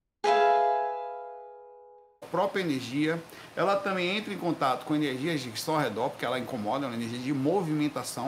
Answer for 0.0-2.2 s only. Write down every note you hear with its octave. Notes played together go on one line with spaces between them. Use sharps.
G#4 B4 E5 F5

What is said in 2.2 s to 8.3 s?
própria energia, ela também entra em contato com energias que estão ao redor, porque ela incomoda, é uma energia de movimentação